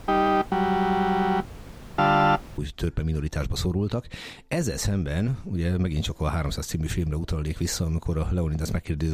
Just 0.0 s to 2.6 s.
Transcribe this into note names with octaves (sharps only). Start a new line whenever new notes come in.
G3 D#4 G4
F#3 G3
D3 G3 F4 F5 A5 E6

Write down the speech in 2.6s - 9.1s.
úgy törpe minoritásba szorultak. Ezzel szemben, ugye megint csak a 300 című filmre utalnék vissza, amikor a Leonidas megkérdezi